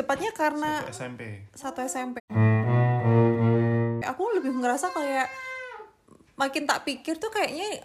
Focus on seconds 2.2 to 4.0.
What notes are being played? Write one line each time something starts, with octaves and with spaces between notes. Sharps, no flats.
A2
B2
A#2
A#2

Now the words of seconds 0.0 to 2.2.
tepatnya karena Satu SMP satu SMP